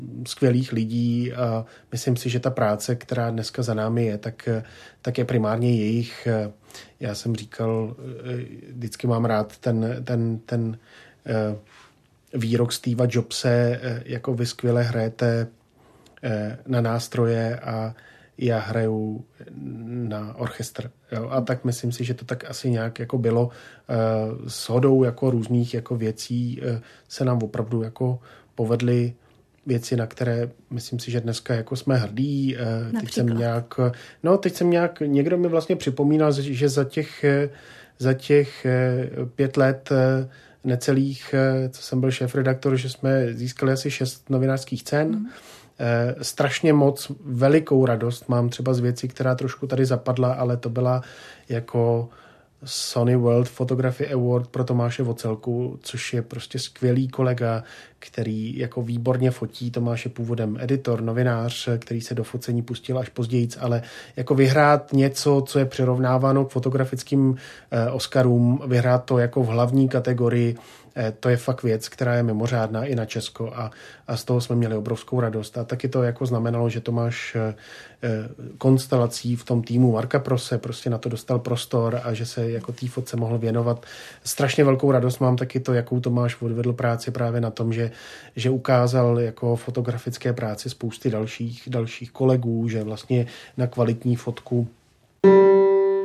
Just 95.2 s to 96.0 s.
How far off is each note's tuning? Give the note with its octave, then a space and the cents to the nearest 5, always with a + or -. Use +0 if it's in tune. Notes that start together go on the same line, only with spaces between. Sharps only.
G3 -10